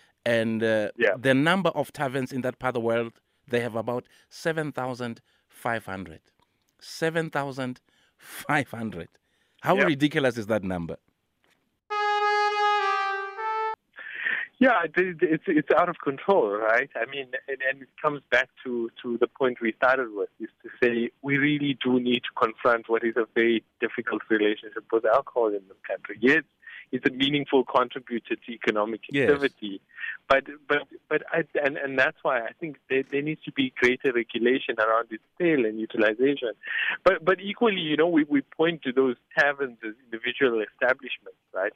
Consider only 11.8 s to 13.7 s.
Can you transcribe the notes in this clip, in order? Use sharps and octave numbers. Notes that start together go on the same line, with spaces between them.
G#4
G#4
G#4
G4
A4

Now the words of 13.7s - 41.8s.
Yeah, it, it- it's it's out of control, right? I mean, and, and it comes back to to the point we started with, is to say we really do need to confront what is a very difficult relationship with alcohol in this country. Yes, it's a meaningful contributor to economic Yes. activity, but but but I, and and that's why I think there, there needs to be greater regulation around its sale and utilization. But but equally, you know, we we point to those taverns as individual establishments, right?